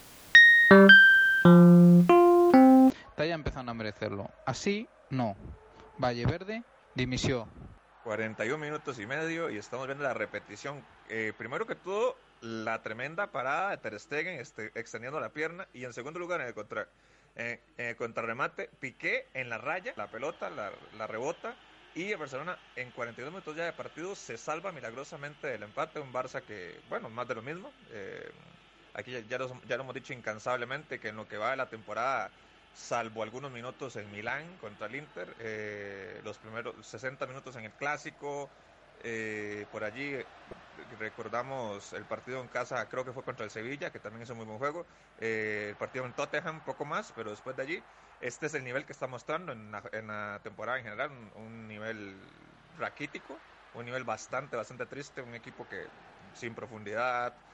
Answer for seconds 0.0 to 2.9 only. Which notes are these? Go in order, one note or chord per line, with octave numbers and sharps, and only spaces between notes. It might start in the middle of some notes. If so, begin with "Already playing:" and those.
A#6
G3
G6
F3
F4
C4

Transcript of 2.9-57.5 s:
Está ya empezando a merecerlo. Así, no. Valle Verde, dimisión. 41 minutos y medio y estamos viendo la repetición. Eh, primero que todo, la tremenda parada de Ter Stegen este, extendiendo la pierna y en segundo lugar en el contra, eh, contrarremate, Piqué en la raya, la pelota, la, rebota y el Barcelona en 42 minutos ya de partido se salva milagrosamente del empate. Un Barça que, bueno, más de lo mismo. Eh, aquí ya, ya, lo, hemos dicho incansablemente que en lo que va de la temporada, salvo algunos minutos en Milán contra el Inter, eh, los primeros 60 minutos en el Clásico, eh, por allí recordamos el partido en casa, creo que fue contra el Sevilla, que también es un muy buen juego. Eh, el partido en Tottenham, poco más, pero después de allí, este es el nivel que está mostrando en la, en la temporada en general, un, un, nivel raquítico, un nivel bastante, bastante triste, un equipo que sin profundidad,